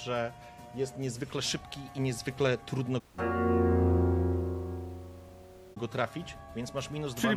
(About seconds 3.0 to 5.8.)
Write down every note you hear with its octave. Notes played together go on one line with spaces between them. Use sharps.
F2 A#2 F#3